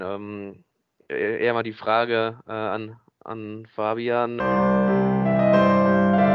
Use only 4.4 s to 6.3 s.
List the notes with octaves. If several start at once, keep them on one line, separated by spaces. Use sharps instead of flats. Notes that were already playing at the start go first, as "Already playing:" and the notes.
Already playing: C2 C5 D5
C2
C3
E3
E5
D#5
G2 C5 D5
G2
F5
D3 D5 E5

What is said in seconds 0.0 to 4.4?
Ähm, eher mal die Frage äh, an, an Fabian.